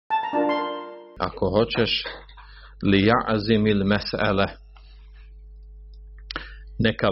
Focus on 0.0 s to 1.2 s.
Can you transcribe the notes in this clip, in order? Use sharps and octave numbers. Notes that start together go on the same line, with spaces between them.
A5
A#5
D4 F4 A#4 A5
C6